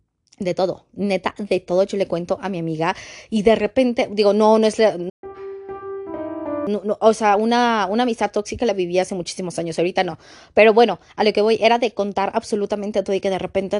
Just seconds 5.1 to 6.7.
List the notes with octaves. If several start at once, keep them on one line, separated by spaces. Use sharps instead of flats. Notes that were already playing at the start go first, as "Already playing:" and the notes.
G4
G4
E4
D#4
D4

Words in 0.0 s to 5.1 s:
de todo, neta, de todo. Yo le cuento a mi amiga y de repente, digo, no, no es,